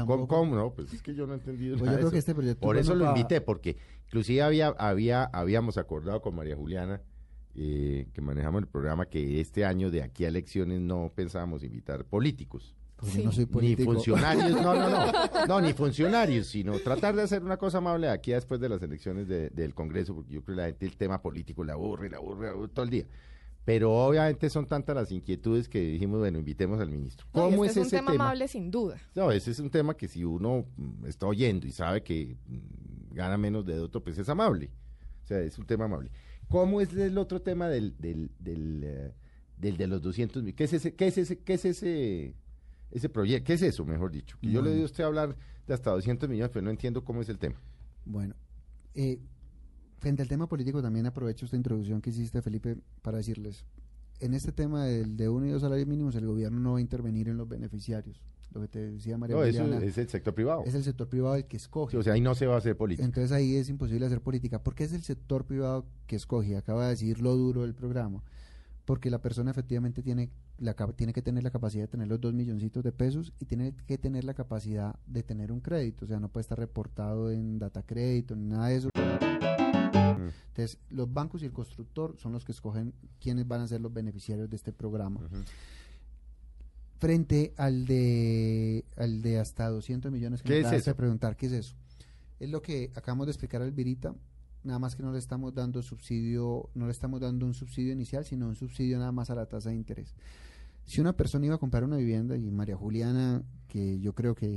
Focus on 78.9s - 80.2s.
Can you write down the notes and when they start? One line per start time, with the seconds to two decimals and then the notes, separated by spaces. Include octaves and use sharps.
78.95 F2 A#2 D3 F#3 A3 C#4
79.20 E2 D3 E4 D#5 A5
79.41 E3 B4 C#5 E5
79.58 C4 C#4 E4
79.73 F#3 A3 B3 C#4
79.93 G2 D3 A#3 A4 G#5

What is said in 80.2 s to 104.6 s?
Mm. Entonces, los bancos y el constructor son los que escogen quiénes van a ser los beneficiarios de este programa. Frente al de, al de hasta 200 millones que ¿Qué me es preguntar, ¿qué es eso? Es lo que acabamos de explicar al Virita, nada más que no le estamos dando subsidio, no le estamos dando un subsidio inicial, sino un subsidio nada más a la tasa de interés. Si una persona iba a comprar una vivienda, y María Juliana, que yo creo que